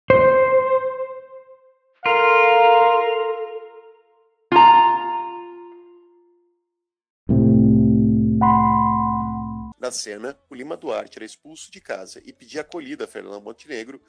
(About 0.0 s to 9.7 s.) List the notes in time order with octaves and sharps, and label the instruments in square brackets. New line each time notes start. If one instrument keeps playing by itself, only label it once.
[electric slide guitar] C5
[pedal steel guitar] F4 [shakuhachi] A4 [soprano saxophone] A#4 [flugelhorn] F5
[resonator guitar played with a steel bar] F4 A#5
[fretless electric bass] C2 A2 C3
[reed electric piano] F#5 B5 C6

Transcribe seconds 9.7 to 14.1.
Na cena, o Lima Duarte era expulso de casa e pedia acolhida a Fernanda Montenegro.